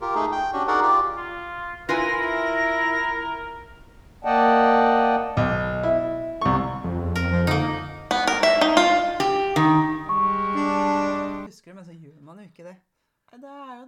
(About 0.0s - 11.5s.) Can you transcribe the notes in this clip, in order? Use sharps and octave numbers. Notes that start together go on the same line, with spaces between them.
F4 G4 A#4
A3 D#4 G#4
G5
C#4 D4 F#4 G4
D#4 F#4 G#4 A#4 D5 F#5
F4 G4 D5
F4
E4 F4 A#4 B4 G#5 A#6
A#3 D5 D#5 F#5 G5 A5
B1
E4
C2 C#6
F2
E2
A#4
F3
D3 A#3 D#4
B3
A#4
E5
D#4
F4
G4
D#3
G3 G#3 C#6
D4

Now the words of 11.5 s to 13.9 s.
husker det, men så gjør man jo ikke det. Det er jo